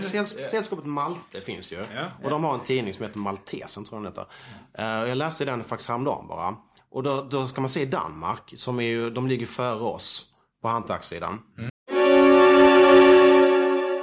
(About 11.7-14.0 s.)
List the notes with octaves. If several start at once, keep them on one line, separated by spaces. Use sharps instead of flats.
C#4 F#4 C#5 D5 A5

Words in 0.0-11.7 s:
Sällskapet Malte finns ju. Ja. Och de har en tidning som heter Maltesen tror jag den heter. Eh, Jag läste den faktiskt häromdagen bara. Och då, då ska man se Danmark, som är ju, de ligger före oss på hantverkssidan.